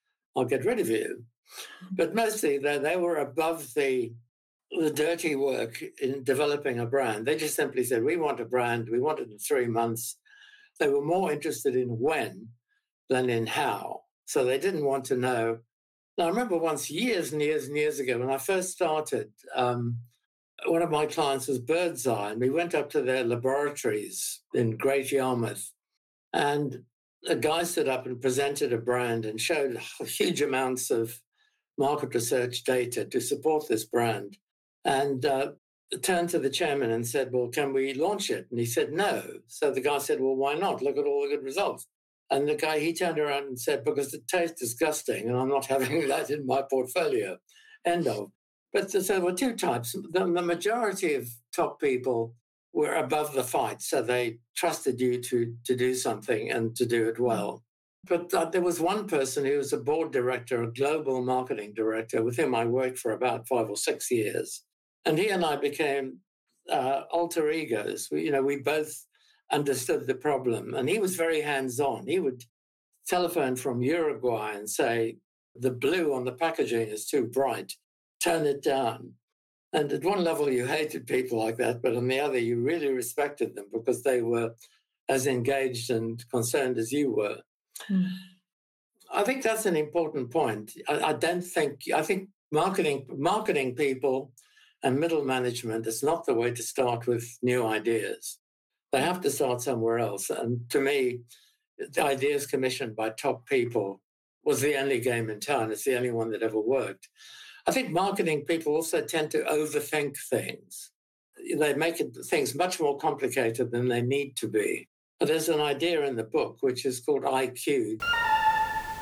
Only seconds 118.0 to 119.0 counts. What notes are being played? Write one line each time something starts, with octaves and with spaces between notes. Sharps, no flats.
F6
A#5
A5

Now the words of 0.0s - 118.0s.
I'll get rid of you. But mostly they, they were above the the dirty work in developing a brand. They just simply said, We want a brand, we want it in three months. They were more interested in when than in how. So they didn't want to know. Now, I remember once years and years and years ago when I first started, um, one of my clients was Birdseye, and we went up to their laboratories in Great Yarmouth. And a guy stood up and presented a brand and showed huge amounts of market research data to support this brand and uh, turned to the chairman and said, Well, can we launch it? And he said, No. So the guy said, Well, why not? Look at all the good results. And the guy, he turned around and said, Because it tastes disgusting and I'm not having that in my portfolio. End of. But there were two types. The, majority of top people were above the fight. So they trusted you to, to do something and to do it well. But uh, there was one person who was a board director, a global marketing director, with whom I worked for about five or six years. And he and I became uh, alter egos. We, you know, we both understood the problem, and he was very hands-on. He would telephone from Uruguay and say, "The blue on the packaging is too bright. Turn it down." And at one level, you hated people like that, but on the other, you really respected them because they were as engaged and concerned as you were. Mm. I think that's an important point. I, I, don't think I think marketing marketing people and middle management is not the way to start with new ideas. They have to start somewhere else. And to me, the ideas commissioned by top people was the only game in town. It's the only one that ever worked. I think marketing people also tend to overthink things. They make it, things much more complicated than they need to be. But there's an idea in the book which is called IQ.